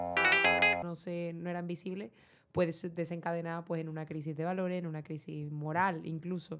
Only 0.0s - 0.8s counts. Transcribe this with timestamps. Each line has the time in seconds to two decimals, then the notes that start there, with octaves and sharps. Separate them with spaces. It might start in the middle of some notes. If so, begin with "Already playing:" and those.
Already playing: F2
0.17 E3 G4
0.25 F#4
0.32 G4
0.44 F2 G#4
0.62 G#4